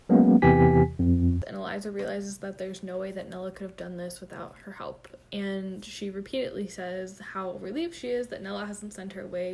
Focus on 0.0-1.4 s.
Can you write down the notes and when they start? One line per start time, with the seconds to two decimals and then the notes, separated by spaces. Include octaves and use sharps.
0.09 F#3 G#3 A#3 B3 C#4
0.42 E2 C3 E3 G4 G#5 B6
0.99 F2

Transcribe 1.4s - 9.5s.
and Eliza realizes that there's no way that Nella could have done this without her help. And she repeatedly says how relieved she is that Nella hasn't sent her away